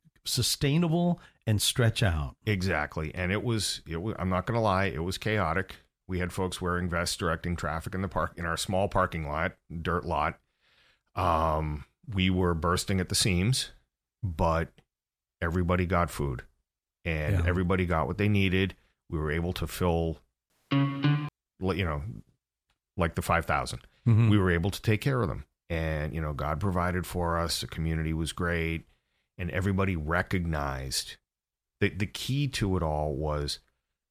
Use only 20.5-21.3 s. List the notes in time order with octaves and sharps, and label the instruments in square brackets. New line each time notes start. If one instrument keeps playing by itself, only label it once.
[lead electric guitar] C#3
D3